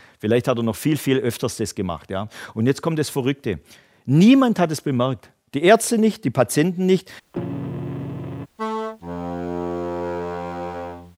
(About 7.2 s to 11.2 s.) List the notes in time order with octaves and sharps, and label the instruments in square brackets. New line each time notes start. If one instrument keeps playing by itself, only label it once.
[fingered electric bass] F#1 A#2 C#3 F3
[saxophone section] A3
F2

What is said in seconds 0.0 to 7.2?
Vielleicht hat er noch viel, viel öfters das gemacht, ja. Und jetzt kommt das Verrückte. Niemand hat es bemerkt. Die Ärzte nicht, die Patienten nicht.